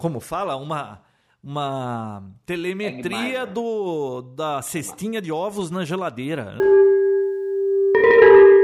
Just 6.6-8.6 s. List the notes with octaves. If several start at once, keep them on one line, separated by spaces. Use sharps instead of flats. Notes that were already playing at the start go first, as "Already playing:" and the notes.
Already playing: G4
A4
A#4
A4
G4